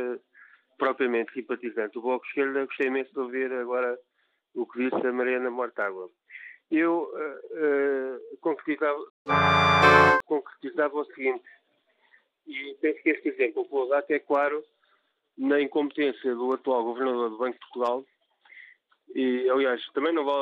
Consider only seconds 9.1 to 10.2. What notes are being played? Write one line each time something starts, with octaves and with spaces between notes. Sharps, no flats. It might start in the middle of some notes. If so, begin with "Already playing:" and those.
F#2 D3 F3 C#4 G#4 D6
D4 F#4 A4 C5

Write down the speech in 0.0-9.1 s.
uh, propriamente simpatizante do Bloco de Esquerda, gostei imenso de ouvir agora o que disse a Mariana Mortágua eu uh, concretizava,